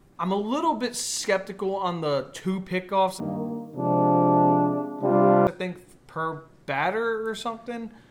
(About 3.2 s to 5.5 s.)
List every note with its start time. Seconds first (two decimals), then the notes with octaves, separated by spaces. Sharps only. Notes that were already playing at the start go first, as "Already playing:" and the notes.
Already playing: G2 D#3 A#3
3.75 C3 F3 G#3 D4
5.00 C3 G3 D4 F4